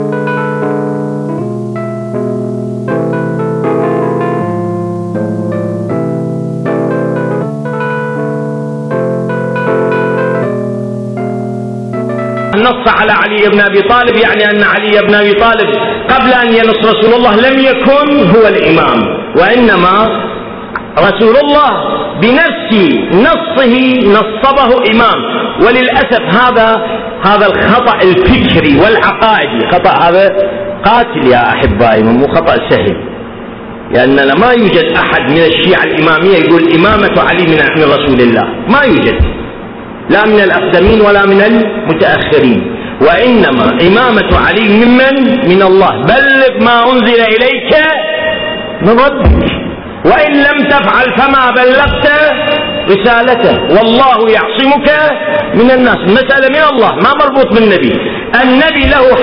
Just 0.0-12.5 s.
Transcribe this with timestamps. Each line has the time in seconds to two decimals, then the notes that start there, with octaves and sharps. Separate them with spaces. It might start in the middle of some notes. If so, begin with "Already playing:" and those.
Already playing: D3 G#3
0.12 B4
0.27 B4
0.37 A4
0.62 D3 G#3
1.29 E4
1.38 B2 G#3 F4
1.76 E5
2.13 B2 G#3
2.88 C3 E3 A3 C5
3.13 B4
3.39 A4
3.64 C3 E3 A3 G#4
3.83 F4
4.02 E4
4.21 F4
4.39 A2 F3 G#3
5.14 A2 F3 G#3 C5
5.52 D5
5.89 C3 E3 A3 E5
6.65 C3 E3 A3 D5
6.91 C5
7.16 B4
7.31 G#4
7.41 D3 A3 A4
7.65 B4
7.73 A4
7.80 B4
7.90 B4
8.16 D3 A3
8.91 C3 F3 A3 C5
9.29 B4
9.56 B4
9.66 C3 F3 A3 A4
9.91 B4
10.18 C5
10.35 E5
10.42 B2 G#3 D5
11.17 B2 G#3 F5
11.93 B2 E5
11.97 A3
12.09 D5
12.18 E5
12.37 E5